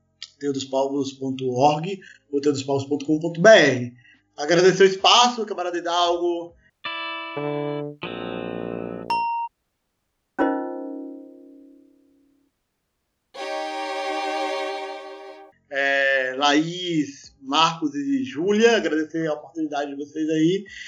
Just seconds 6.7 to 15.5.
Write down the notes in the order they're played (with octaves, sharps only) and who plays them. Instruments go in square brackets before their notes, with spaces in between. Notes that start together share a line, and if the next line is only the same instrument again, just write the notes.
[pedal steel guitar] E4 D5
[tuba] D3
[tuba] A#1 [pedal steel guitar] F3 F#3 C4
[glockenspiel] A#5
[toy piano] C#4 D#4 F4 A#4 C5 D#5
[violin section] D#4 G4 C#5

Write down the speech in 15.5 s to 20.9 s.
é, Laís, Marcos e Júlia, agradecer a oportunidade de vocês aí